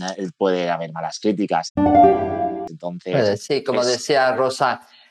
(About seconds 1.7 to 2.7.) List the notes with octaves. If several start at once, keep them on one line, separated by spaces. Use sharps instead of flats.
D4
F#5
F5
G4
E4